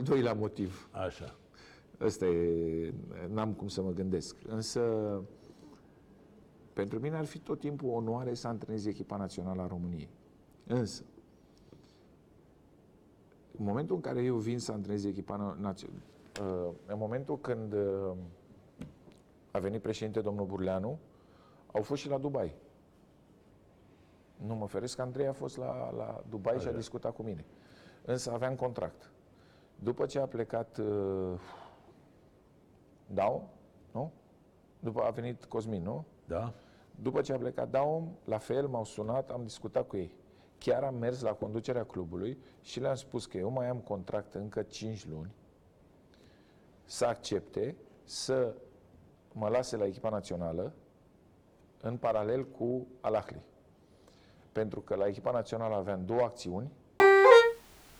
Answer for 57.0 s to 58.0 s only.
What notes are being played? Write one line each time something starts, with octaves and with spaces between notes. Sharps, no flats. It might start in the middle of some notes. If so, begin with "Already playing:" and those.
Already playing: G4
C5
A#4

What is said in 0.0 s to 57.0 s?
doilea motiv. așa. Ăsta e, n-am cum să mă gândesc. Însă, pentru mine ar fi tot timpul o onoare să antrenez echipa națională a României. Însă, în momentul în care eu vin să antrenez echipa națională, în momentul când uh, a venit președinte domnul Burleanu, au fost și la Dubai. Nu mă feresc că Andrei a fost la, la Dubai și a discutat cu mine. Însă aveam contract. După ce a plecat uh, Daum, nu? După a venit Cosmin, nu? Da? După ce a plecat Daum, la fel m-au sunat, am discutat cu ei. Chiar am mers la conducerea clubului și le-am spus că eu mai am contract încă 5 luni să accepte să mă lase la echipa națională în paralel cu Alahli. Pentru că la echipa națională aveam două acțiuni,